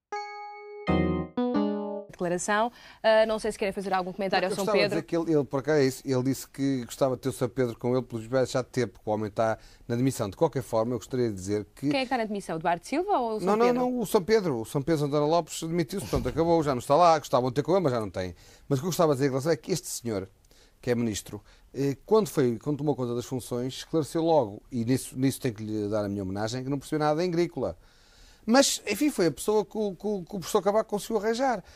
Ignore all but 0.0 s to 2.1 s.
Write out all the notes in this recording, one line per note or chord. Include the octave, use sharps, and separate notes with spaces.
G#4 C#7
E2 D#3 F#3 C4 D#5 C6
B3
G#3 D4